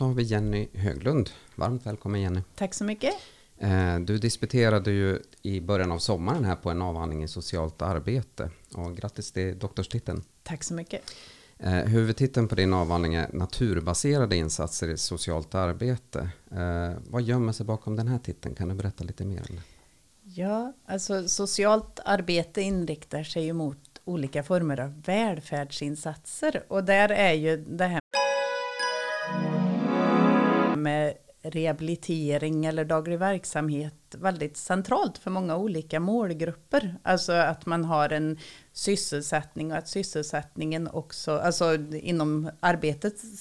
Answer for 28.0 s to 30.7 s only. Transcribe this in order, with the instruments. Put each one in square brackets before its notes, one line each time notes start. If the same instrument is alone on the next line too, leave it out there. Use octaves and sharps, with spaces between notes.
[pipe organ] B4 [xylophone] C#5 G#5 B5
[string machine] D#5 [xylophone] B5 G#6
[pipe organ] D#3 [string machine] F#3 A#3
[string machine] F3 D6 E6 [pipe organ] G#3 B3 C#4
[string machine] A3 E4 F5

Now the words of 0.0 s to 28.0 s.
har vi Jenny Höglund. Varmt välkommen Jenny. Tack så mycket. Eh, du disputerade ju i början av sommaren här på en avhandling i socialt arbete. Och grattis till doktorstiteln. Tack så mycket. Eh, huvudtiteln på din avhandling är Naturbaserade insatser i socialt arbete. Eh, vad gömmer sig bakom den här titeln? Kan du berätta lite mer? Ja, alltså socialt arbete inriktar sig ju mot olika former av välfärdsinsatser. Och där är ju det här